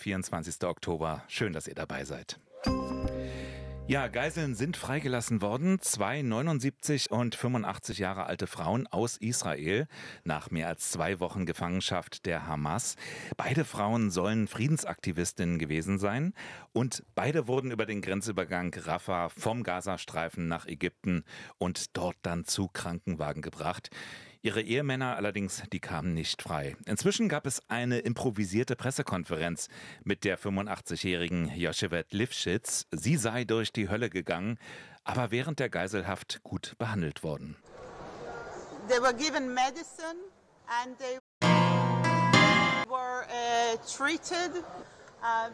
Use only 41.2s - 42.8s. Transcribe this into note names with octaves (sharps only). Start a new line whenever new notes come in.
B2 F3 A#3
E4
C4 F4 G#4 D5 D#5 G#5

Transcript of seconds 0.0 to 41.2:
24. Oktober. Schön, dass ihr dabei seid. Ja, Geiseln sind freigelassen worden. Zwei 79 und 85 Jahre alte Frauen aus Israel nach mehr als zwei Wochen Gefangenschaft der Hamas. Beide Frauen sollen Friedensaktivistinnen gewesen sein und beide wurden über den Grenzübergang Rafah vom Gazastreifen nach Ägypten und dort dann zu Krankenwagen gebracht. Ihre Ehemänner allerdings, die kamen nicht frei. Inzwischen gab es eine improvisierte Pressekonferenz mit der 85-jährigen Joschewet Lifschitz. Sie sei durch die Hölle gegangen, aber während der Geiselhaft gut behandelt worden. They were given medicine and they